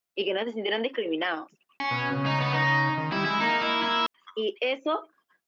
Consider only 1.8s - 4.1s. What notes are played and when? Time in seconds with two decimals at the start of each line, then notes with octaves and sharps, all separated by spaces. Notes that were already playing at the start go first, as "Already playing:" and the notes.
Already playing: C#4
1.91 B2
2.12 C#3
2.26 D#4
2.40 B3
2.54 D#4
2.97 D#3
3.12 G3 E4
3.25 G#3 E4
3.41 A#3 D#4
3.62 E4
3.83 E4